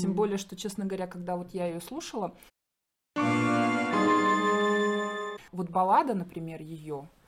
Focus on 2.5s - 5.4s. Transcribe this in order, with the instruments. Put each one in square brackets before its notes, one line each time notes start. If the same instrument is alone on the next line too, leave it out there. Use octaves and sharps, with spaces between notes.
[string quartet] A#2 B3 F5 [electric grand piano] D4 C#6 D6
[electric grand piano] G3 G#4 C6 [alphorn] D#4 [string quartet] A6
[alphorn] G#3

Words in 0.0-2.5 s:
Тем Мгм. более, что, честно говоря, когда вот я ее слушала,